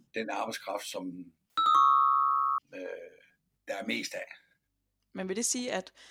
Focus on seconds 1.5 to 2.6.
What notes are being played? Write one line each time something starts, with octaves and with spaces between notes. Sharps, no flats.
E6
D#6
C#6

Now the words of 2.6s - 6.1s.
øh, der er mest af. Men vil det sige, at,